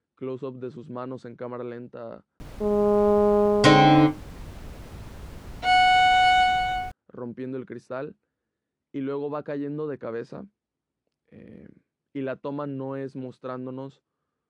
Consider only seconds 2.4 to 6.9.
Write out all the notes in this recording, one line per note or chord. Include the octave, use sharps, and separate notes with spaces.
G#3
D3 C4 D#4
F#5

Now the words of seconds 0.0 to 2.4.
close-up de sus manos en cámara lenta